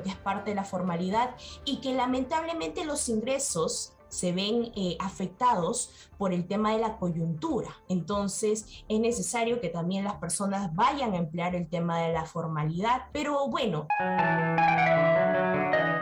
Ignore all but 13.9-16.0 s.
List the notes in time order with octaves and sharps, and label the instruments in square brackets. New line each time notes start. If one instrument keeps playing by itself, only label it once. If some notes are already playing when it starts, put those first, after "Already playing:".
Already playing: [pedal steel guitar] G#5
F#3
E3 A5
E3
E3 G#5
G5
E3 F#5
E5
D3
F#3
F#3
D3
E3 D#5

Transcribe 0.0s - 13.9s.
que es parte de la formalidad y que lamentablemente los ingresos se ven eh, afectados por el tema de la coyuntura. Entonces es necesario que también las personas vayan a emplear el tema de la formalidad. Pero bueno,